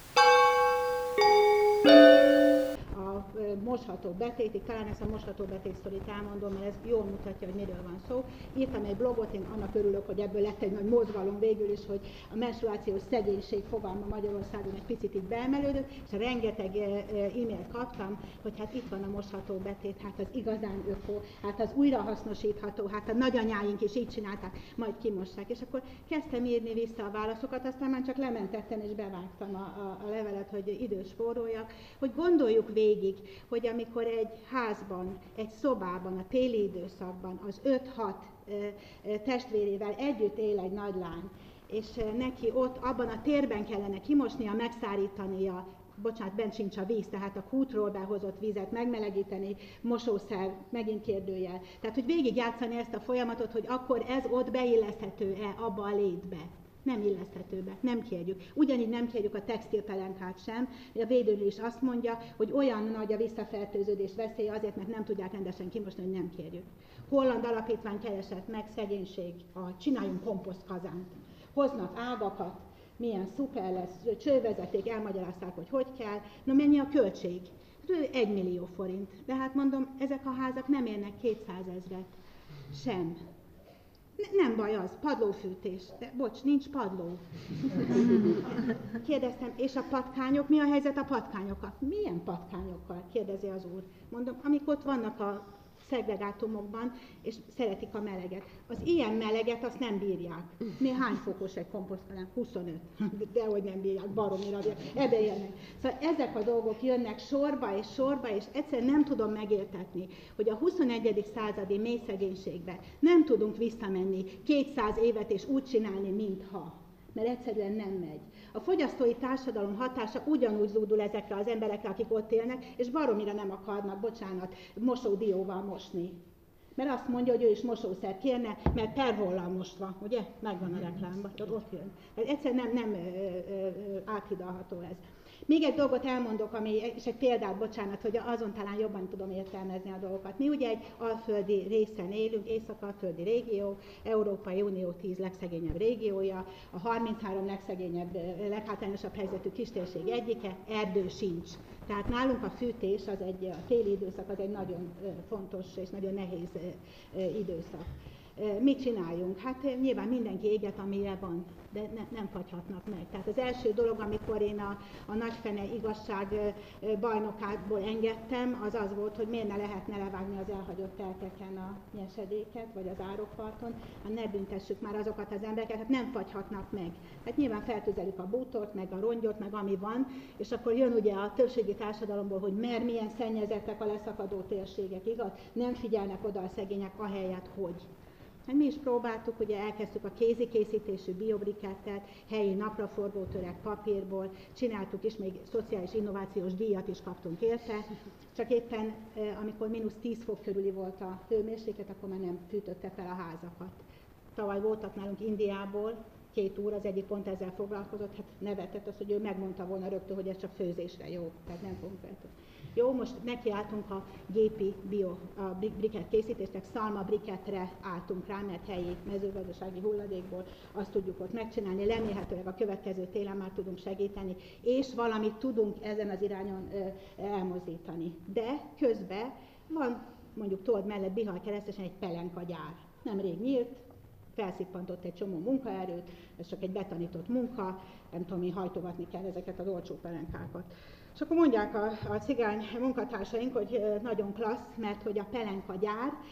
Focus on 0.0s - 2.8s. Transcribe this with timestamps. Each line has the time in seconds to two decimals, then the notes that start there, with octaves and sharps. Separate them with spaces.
0.16 B4 G#5 C#6 G6
1.18 G#4 G#5
1.85 D4 C5 C#5 E5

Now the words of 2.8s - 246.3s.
a mosható betétig, talán ezt a mosható betét sztorit elmondom, mert ez jól mutatja, hogy miről van szó. Írtam egy blogot, én annak örülök, hogy ebből lett egy nagy mozgalom végül is, hogy a menstruációs szegénység fogalma Magyarországon egy picit így beemelődött, és rengeteg eh, eh, e-mailt kaptam, hogy hát itt van a mosható betét, hát az igazán öko, hát az újrahasznosítható, hát a nagyanyáink is így csinálták, majd kimossák. És akkor kezdtem írni vissza a válaszokat, aztán már csak lementettem és bevágtam a, a, a levelet, hogy idős forrójak, hogy gondoljuk végig, hogy amikor egy házban, egy szobában, a téli időszakban az 5-6 eh, testvérével együtt él egy nagy lány, és neki ott abban a térben kellene kimosnia, megszárítania, bocsánat, bent sincs a víz, tehát a kútról behozott vizet megmelegíteni, mosószer, megint kérdőjel. Tehát, hogy végigjátszani ezt a folyamatot, hogy akkor ez ott beilleszthető-e abba a létbe. Nem illeszthető be, nem kérjük. Ugyanígy nem kérjük a textilpelenkát sem, a védőnő is azt mondja, hogy olyan nagy a visszafertőződés veszélye azért, mert nem tudják rendesen kimosni, hogy nem kérjük. Holland alapítvány keresett meg szegénység, a csináljunk komposztkazánt hoznak ágakat, milyen szuper lesz, csővezeték, elmagyarázták, hogy hogy kell, na mennyi a költség? Egy millió forint. De hát mondom, ezek a házak nem érnek 200 ezret. Sem. Ne, nem baj az, padlófűtés. De bocs, nincs padló. Kérdeztem, és a patkányok, mi a helyzet a patkányokkal? Milyen patkányokkal? kérdezi az úr. Mondom, amik ott vannak a szegregátumokban, és szeretik a meleget. Az ilyen meleget azt nem bírják. Mi hány fokos egy komposztalán? 25. De hogy nem bírják, baromira bírják. Ebbe élnek. Szóval ezek a dolgok jönnek sorba és sorba, és egyszerűen nem tudom megértetni, hogy a 21. századi mély szegénységbe nem tudunk visszamenni 200 évet és úgy csinálni, mintha mert egyszerűen nem megy. A fogyasztói társadalom hatása ugyanúgy zúdul ezekre az emberekre, akik ott élnek, és baromira nem akarnak, bocsánat, mosódióval mosni. Mert azt mondja, hogy ő is mosószer kérne, mert pervollal mosva, ugye? Megvan a reklámban, ott jön. Tehát egyszerűen nem, nem áthidalható ez. Még egy dolgot elmondok, ami, és egy példát, bocsánat, hogy azon talán jobban tudom értelmezni a dolgokat. Mi ugye egy alföldi részen élünk, észak-alföldi régió, Európai Unió 10 legszegényebb régiója, a 33 legszegényebb, leghátrányosabb helyzetű kistérség egyike, erdő sincs. Tehát nálunk a fűtés az egy, a téli időszak az egy nagyon fontos és nagyon nehéz időszak. Mit csináljunk? Hát nyilván mindenki éget, amire van de ne, nem fagyhatnak meg. Tehát az első dolog, amikor én a, a nagyfene igazság bajnokából engedtem, az az volt, hogy miért ne lehetne levágni az elhagyott telkeken a nyesedéket, vagy az árokparton, hát ne büntessük már azokat az embereket, hát nem fagyhatnak meg. Hát nyilván feltüzelik a bútort, meg a rongyot, meg ami van, és akkor jön ugye a többségi társadalomból, hogy mert milyen szennyezettek a leszakadó térségek, igaz? Nem figyelnek oda a szegények, ahelyett, hogy. Hát mi is próbáltuk, ugye elkezdtük a kézikészítésű biobrikettet, helyi napraforgó töreg papírból, csináltuk is, még szociális innovációs díjat is kaptunk érte, csak éppen amikor mínusz 10 fok körüli volt a hőmérséklet, akkor már nem fűtötte fel a házakat. Tavaly voltak nálunk Indiából, két úr, az egyik pont ezzel foglalkozott, hát nevetett az, hogy ő megmondta volna rögtön, hogy ez csak főzésre jó, tehát nem fogunk jó, most nekiálltunk a gépi bio a briket készítésnek, szalma briketre álltunk rá, mert helyi mezőgazdasági hulladékból azt tudjuk ott megcsinálni, remélhetőleg a következő télen már tudunk segíteni, és valamit tudunk ezen az irányon elmozdítani. De közben van mondjuk Told mellett Bihar keresztesen egy pelenkagyár. Nemrég nyílt, felszippantott egy csomó munkaerőt, ez csak egy betanított munka, nem tudom, mi hajtogatni kell ezeket az olcsó pelenkákat. És akkor mondják a, a cigány munkatársaink, hogy nagyon klassz, mert hogy a pelenka gyár,